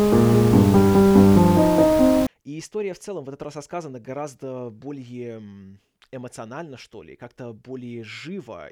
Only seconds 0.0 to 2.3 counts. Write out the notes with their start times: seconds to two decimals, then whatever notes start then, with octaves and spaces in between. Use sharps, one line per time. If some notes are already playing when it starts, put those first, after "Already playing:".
Already playing: G#3
0.12 A#2
0.33 G#3
0.53 G2
0.74 G3
0.95 G3
1.15 G2
1.36 F3
1.57 D#4
1.78 D#4
1.99 C4